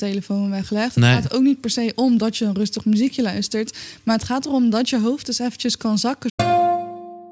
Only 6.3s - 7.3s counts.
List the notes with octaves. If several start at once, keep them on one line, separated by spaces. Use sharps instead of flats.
F4